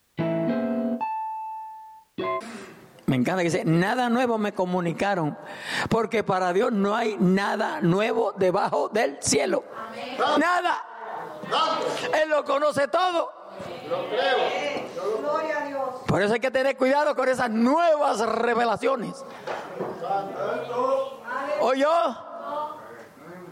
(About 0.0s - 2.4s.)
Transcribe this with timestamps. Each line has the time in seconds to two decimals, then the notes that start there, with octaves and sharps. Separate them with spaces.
0.19 E3 A3 C#4 D#4 E4
0.48 A#3 B3 C#4 G#4 C5 E5
1.01 A5
2.19 F#4 C#5 E5 C6